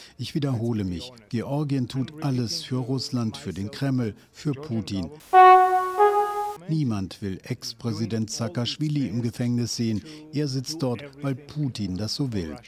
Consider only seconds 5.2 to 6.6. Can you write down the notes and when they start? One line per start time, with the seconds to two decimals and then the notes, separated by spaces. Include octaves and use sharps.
5.33 F#4
5.99 G#4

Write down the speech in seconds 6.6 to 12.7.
Niemand will Ex-Präsident Saakashvili im Gefängnis sehen. Er sitzt dort, weil Putin das so will.